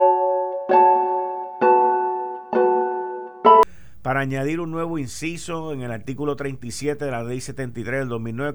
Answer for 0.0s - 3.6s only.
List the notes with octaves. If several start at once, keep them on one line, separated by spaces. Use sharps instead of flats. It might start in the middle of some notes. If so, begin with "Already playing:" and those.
Already playing: F#4 C#5 A5
F#4 C#5 A5
F#4 B4 A5
F#4 B4 A5
A4 E5 B5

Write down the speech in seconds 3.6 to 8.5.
para añadir un nuevo inciso en el artículo 37 de la ley 73 del 2009,